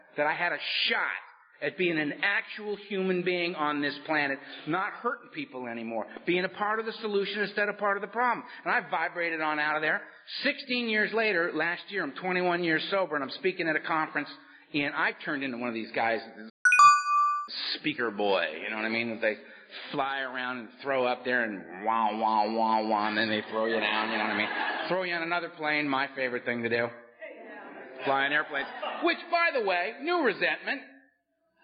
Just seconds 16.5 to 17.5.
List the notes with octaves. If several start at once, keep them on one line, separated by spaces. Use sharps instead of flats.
F#6
D#7
D6